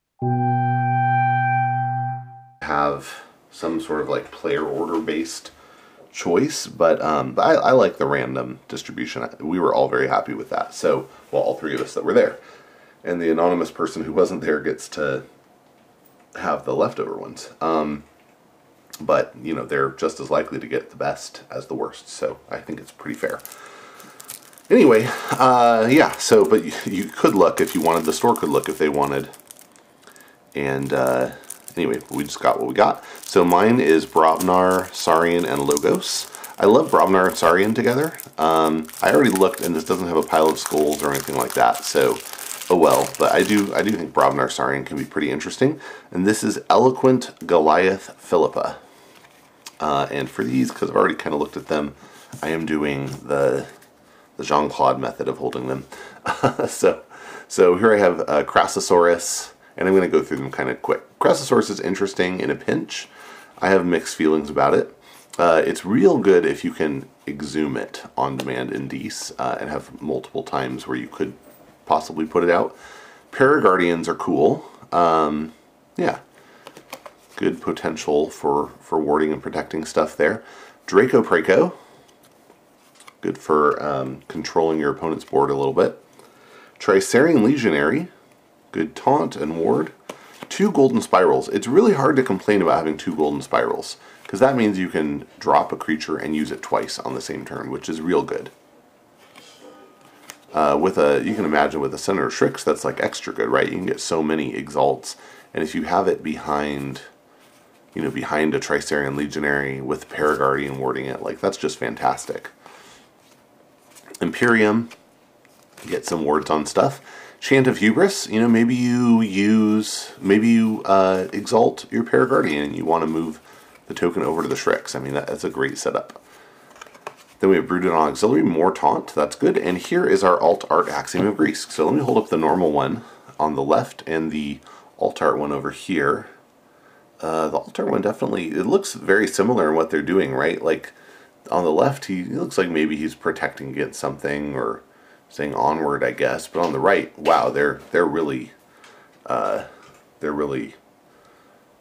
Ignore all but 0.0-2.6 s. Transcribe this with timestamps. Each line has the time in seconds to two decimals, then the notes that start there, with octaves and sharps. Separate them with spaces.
0.22 B2 G5